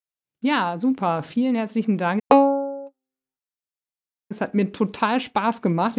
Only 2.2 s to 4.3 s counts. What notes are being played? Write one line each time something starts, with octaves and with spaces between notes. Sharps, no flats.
C#4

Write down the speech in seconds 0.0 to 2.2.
Ja, super. Vielen herzlichen Dank.